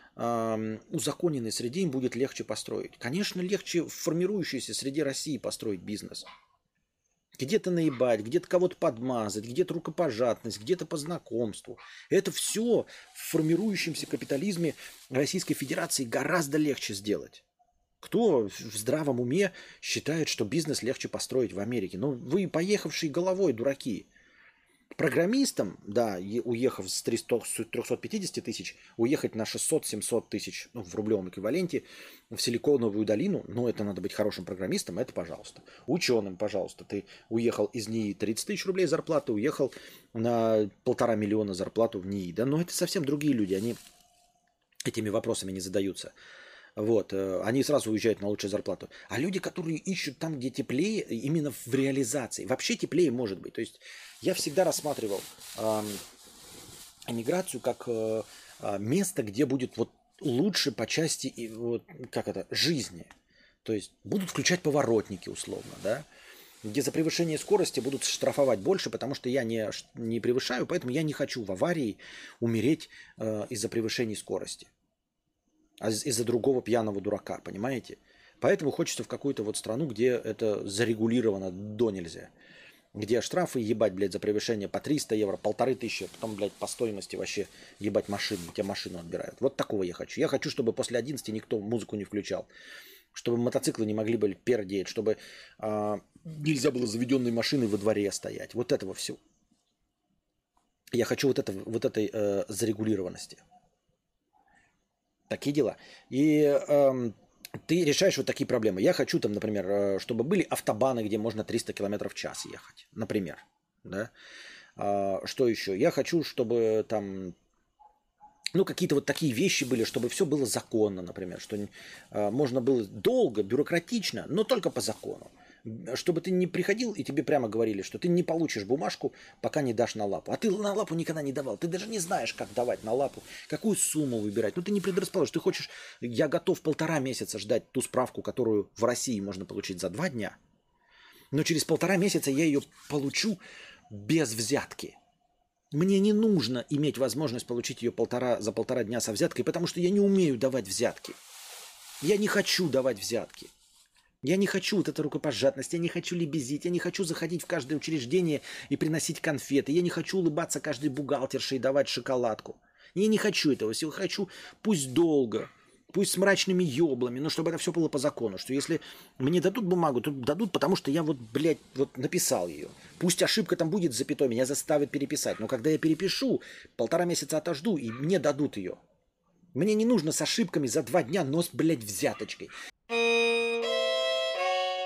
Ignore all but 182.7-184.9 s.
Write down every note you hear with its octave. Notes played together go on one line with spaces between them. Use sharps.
A#3 D#6
C5 E5
F#4 C#5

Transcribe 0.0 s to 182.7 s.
э, узаконенной среде им будет легче построить? Конечно, легче в формирующейся среде России построить бизнес. Где-то наебать, где-то кого-то подмазать, где-то рукопожатность, где-то по знакомству. Это все в формирующемся капитализме Российской Федерации гораздо легче сделать. Кто в здравом уме считает, что бизнес легче построить в Америке? Ну, вы поехавшие головой дураки. Программистам, да, уехав с 300, 350 тысяч, уехать на 600-700 тысяч ну, в рублевом эквиваленте в Силиконовую долину, ну, это надо быть хорошим программистом, это пожалуйста. Ученым, пожалуйста, ты уехал из НИИ 30 тысяч рублей зарплаты, уехал на полтора миллиона зарплату в НИИ, да, но это совсем другие люди, они этими вопросами не задаются. Вот, э, они сразу уезжают на лучшую зарплату. А люди, которые ищут там, где теплее, именно в реализации. Вообще теплее может быть. То есть я всегда рассматривал эмиграцию как э, а, место, где будет вот лучше по части вот, как это, жизни. То есть будут включать поворотники условно, да, где за превышение скорости будут штрафовать больше, потому что я не, не превышаю, поэтому я не хочу в аварии умереть э, из-за превышения скорости а из-за другого пьяного дурака, понимаете? Поэтому хочется в какую-то вот страну, где это зарегулировано до нельзя. Где штрафы ебать, блядь, за превышение по 300 евро, полторы тысячи, а потом, блядь, по стоимости вообще ебать машину, тебе машину отбирают. Вот такого я хочу. Я хочу, чтобы после 11 никто музыку не включал. Чтобы мотоциклы не могли бы пердеть, чтобы э, нельзя было заведенной машиной во дворе стоять. Вот этого всего. Я хочу вот, это, вот этой э, зарегулированности. Такие дела. И э, ты решаешь вот такие проблемы. Я хочу там, например, э, чтобы были автобаны, где можно 300 км в час ехать. Например. Да? А, что еще? Я хочу, чтобы там ну, какие-то вот такие вещи были, чтобы все было законно, например, что э, можно было долго, бюрократично, но только по закону чтобы ты не приходил и тебе прямо говорили, что ты не получишь бумажку, пока не дашь на лапу. А ты на лапу никогда не давал. Ты даже не знаешь, как давать на лапу, какую сумму выбирать. Ну, ты не предрасположишь. Ты хочешь, я готов полтора месяца ждать ту справку, которую в России можно получить за два дня. Но через полтора месяца я ее получу без взятки. Мне не нужно иметь возможность получить ее полтора, за полтора дня со взяткой, потому что я не умею давать взятки. Я не хочу давать взятки. Я не хочу вот эту рукопожатность, я не хочу лебезить, я не хочу заходить в каждое учреждение и приносить конфеты, я не хочу улыбаться каждой бухгалтерше и давать шоколадку. Я не хочу этого всего, хочу пусть долго, Пусть с мрачными еблами, но чтобы это все было по закону. Что если мне дадут бумагу, то дадут, потому что я вот, блядь, вот написал ее. Пусть ошибка там будет запятой, меня заставят переписать. Но когда я перепишу, полтора месяца отожду, и мне дадут ее. Мне не нужно с ошибками за два дня, но с, блядь, взяточкой.